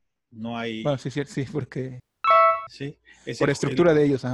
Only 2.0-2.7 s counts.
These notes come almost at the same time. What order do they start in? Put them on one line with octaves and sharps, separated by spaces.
E6 C#6 E5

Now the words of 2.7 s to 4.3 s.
Sí, por estructura de ellos.